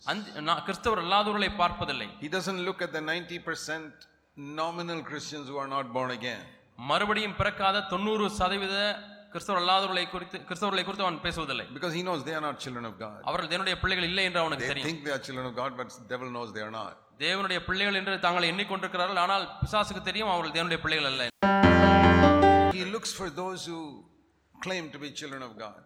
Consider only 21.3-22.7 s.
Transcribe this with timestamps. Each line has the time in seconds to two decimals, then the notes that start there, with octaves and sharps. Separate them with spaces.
21.43 G3
21.63 F2
21.82 G3
22.03 F2
22.23 D4
22.42 G4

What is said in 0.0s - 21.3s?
அந்த நான் கிறிஸ்தவர் அல்லாதவர்களை பார்ப்பதில்லை He doesn't look at the 90% nominal Christians who are not born again. மறுபடியும் பிறக்காத தொண்ணூறு சதவீத கிறிஸ்தவர் அல்லாதவர்களை குறித்து கிறிஸ்தவர்களை குறித்து அவன் பேசுவதில்லை Because he knows they are not children of God. அவர்கள் தேவனுடைய பிள்ளைகள் இல்லை என்று அவனுக்கு They தெரியும் think they are children of God, but devil knows they are not. தேவனுடைய பிள்ளைகள் என்று தாங்களை எண்ணிக்கொண்டிருக்கிறார்கள் ஆனால் பிசாசுக்கு தெரியும் அவர்கள் தேவனுடைய பிள்ளைகள் அல்ல.